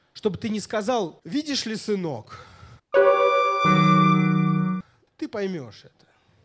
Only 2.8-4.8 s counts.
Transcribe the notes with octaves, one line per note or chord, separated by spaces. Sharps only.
G4 B4 C#5 D6
D#3 F#3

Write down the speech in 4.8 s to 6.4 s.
ты поймешь это.